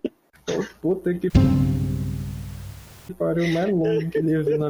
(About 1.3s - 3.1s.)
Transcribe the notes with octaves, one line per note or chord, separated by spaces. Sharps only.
B1 G2 C#3 C4